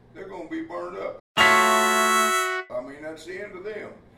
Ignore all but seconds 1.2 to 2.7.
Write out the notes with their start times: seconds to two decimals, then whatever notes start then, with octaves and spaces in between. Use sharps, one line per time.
1.38 A3 F4 F#4 C#5 E5 B6 F7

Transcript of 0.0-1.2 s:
They're going to be burned up.